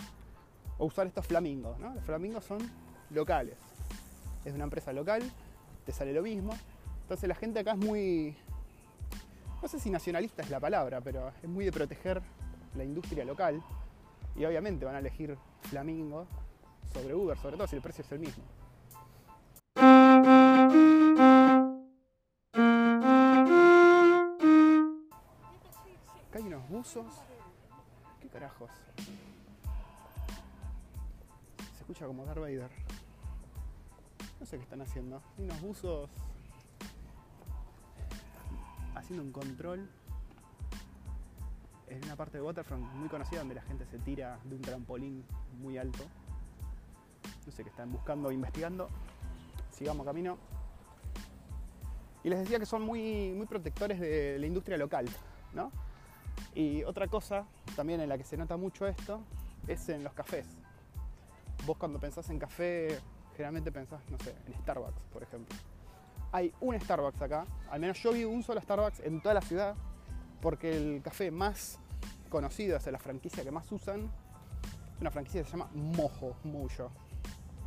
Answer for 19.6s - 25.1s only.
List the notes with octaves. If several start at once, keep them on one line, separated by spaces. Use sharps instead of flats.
C4
C4
D#4
C4
A#3
C4
F4
D#4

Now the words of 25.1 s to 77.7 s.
Acá hay unos buzos. ¿Qué carajos? Se escucha como Darth Vader. No sé qué están haciendo. Hay unos buzos haciendo un control en una parte de Waterfront muy conocida donde la gente se tira de un trampolín muy alto. No sé qué están buscando o investigando. Sigamos camino. Y les decía que son muy, muy protectores de la industria local, ¿no? Y otra cosa también en la que se nota mucho esto es en los cafés. Vos cuando pensás en café, generalmente pensás, no sé, en Starbucks, por ejemplo hay un Starbucks acá. Al menos yo vi un solo Starbucks en toda la ciudad, porque el café más conocido, sea, la franquicia que más usan, es una franquicia que se llama Mojo, Muyo.